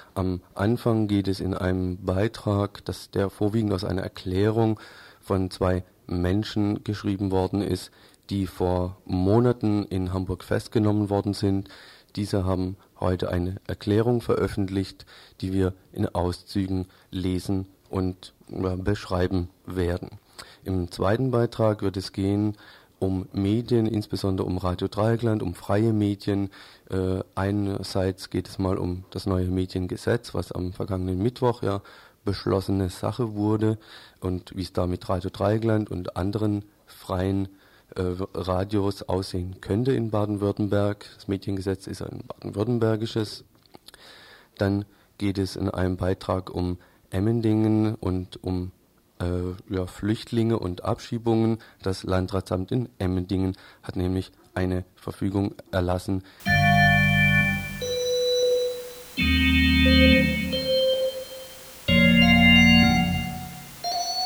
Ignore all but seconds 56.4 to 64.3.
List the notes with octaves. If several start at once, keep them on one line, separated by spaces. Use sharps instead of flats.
G1 F#2 D3 G3 F5
B4
D#2 D#3 F#3 A3 C4
C5
C5
G1 F2 C#3 F3 A#3 C#5
F5
F#5
F5
F#5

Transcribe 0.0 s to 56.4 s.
Am Anfang geht es in einem Beitrag, dass der vorwiegend aus einer Erklärung von zwei Menschen geschrieben worden ist, die vor Monaten in Hamburg festgenommen worden sind. Diese haben heute eine Erklärung veröffentlicht, die wir in Auszügen lesen und beschreiben werden. Im zweiten Beitrag wird es gehen um Medien, insbesondere um Radio Dreieckland, um freie Medien. Äh, einerseits geht es mal um das neue Mediengesetz, was am vergangenen Mittwoch ja beschlossene Sache wurde und wie es da mit Radio Dreieckland und anderen freien äh, Radios aussehen könnte in Baden-Württemberg. Das Mediengesetz ist ein baden-württembergisches Dann geht es in einem Beitrag um Emmendingen und um äh, ja, Flüchtlinge und Abschiebungen. Das Landratsamt in Emmendingen hat nämlich eine Verfügung erlassen,